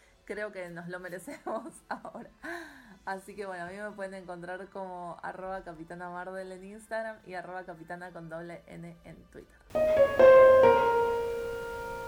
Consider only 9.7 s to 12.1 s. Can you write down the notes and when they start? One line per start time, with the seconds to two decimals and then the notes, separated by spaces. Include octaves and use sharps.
9.75 D#5
9.97 C#5
10.19 C5
10.63 A#4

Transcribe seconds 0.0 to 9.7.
creo que nos lo merecemos ahora. Así que bueno, a mí me pueden encontrar como arroba capitana en Instagram y arroba capitana con doble N en Twitter.